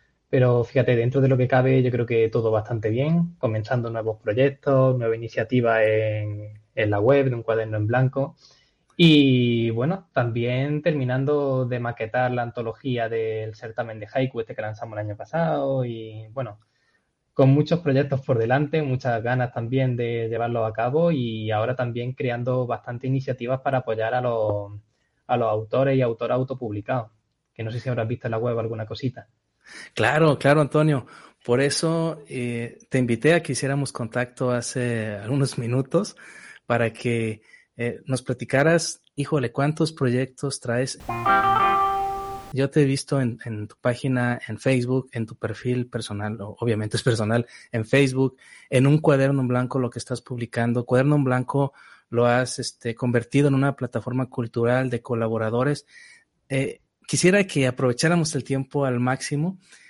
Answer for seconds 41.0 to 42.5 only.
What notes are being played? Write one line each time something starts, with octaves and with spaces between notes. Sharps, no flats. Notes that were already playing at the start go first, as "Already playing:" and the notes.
A#2 F4
G3 C4 E4 G4
A#2 G4
A4
G3 D4 F4 G4